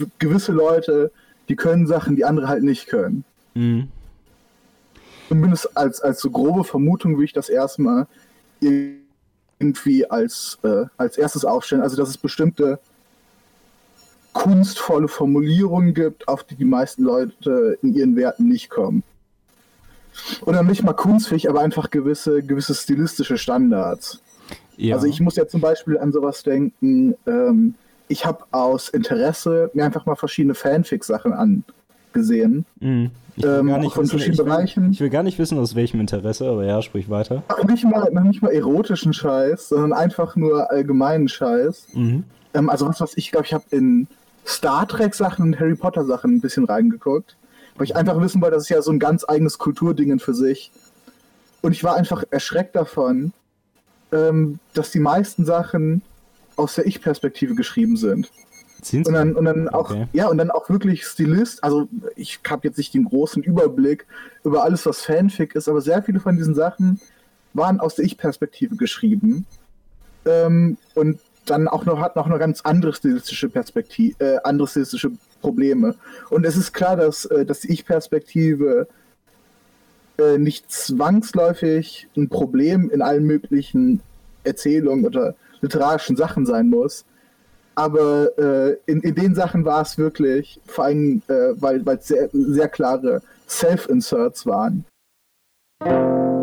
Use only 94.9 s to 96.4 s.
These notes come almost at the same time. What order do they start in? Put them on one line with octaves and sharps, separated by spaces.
D#4 F3 C3 A#3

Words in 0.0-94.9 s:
gewisse Leute, die können Sachen, die andere halt nicht können. Mhm. Zumindest als, als so grobe Vermutung würde ich das erstmal irgendwie als, äh, als erstes aufstellen. Also, dass es bestimmte kunstvolle Formulierungen gibt, auf die die meisten Leute in ihren Werten nicht kommen. Oder nicht mal kunstfähig, aber einfach gewisse, gewisse stilistische Standards. Ja. Also ich muss ja zum Beispiel an sowas denken, ähm, ich habe aus Interesse mir einfach mal verschiedene Fanfic-Sachen angesehen. Mhm. Ich, will ähm, gar nicht von wissen, verschiedenen ich, will, Bereichen. ich will gar nicht wissen, aus welchem Interesse, aber ja, sprich weiter. Ach, nicht mal, nicht mal erotischen Scheiß, sondern einfach nur allgemeinen Scheiß. Mhm. Ähm, also was, was ich glaube, ich habe in Star Trek-Sachen und Harry Potter-Sachen ein bisschen reingeguckt. Weil ich einfach wissen wollte, das ist ja so ein ganz eigenes Kulturdingen für sich. Und ich war einfach erschreckt davon, ähm, dass die meisten Sachen aus der Ich-Perspektive geschrieben sind. Sind und dann, und dann auch, okay. ja, und dann auch wirklich Stilist. Also ich habe jetzt nicht den großen Überblick über alles, was Fanfic ist, aber sehr viele von diesen Sachen waren aus der Ich-Perspektive geschrieben. Ähm, und dann auch noch hat noch eine ganz andere stilistische Perspektive, äh, andere stilistische Probleme. Und es ist klar, dass, äh, dass die Ich-Perspektive äh, nicht zwangsläufig ein Problem in allen möglichen Erzählungen oder literarischen Sachen sein muss. Aber äh, in, in den Sachen war es wirklich, vor allem, äh, weil es sehr, sehr klare Self-Inserts waren.